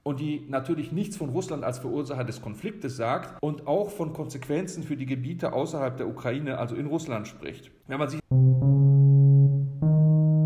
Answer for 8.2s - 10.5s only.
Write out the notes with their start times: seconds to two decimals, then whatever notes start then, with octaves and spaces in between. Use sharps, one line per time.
8.31 C3
8.62 C#3
9.82 D#3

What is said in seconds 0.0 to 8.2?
und die natürlich nichts von Russland als Verursacher des Konfliktes sagt und auch von Konsequenzen für die Gebiete außerhalb der Ukraine, also in Russland spricht. Wenn man sich